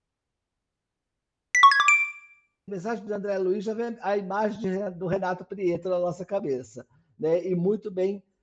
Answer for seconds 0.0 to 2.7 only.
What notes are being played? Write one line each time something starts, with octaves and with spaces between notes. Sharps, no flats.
B6
C#6
G#6
D6
D7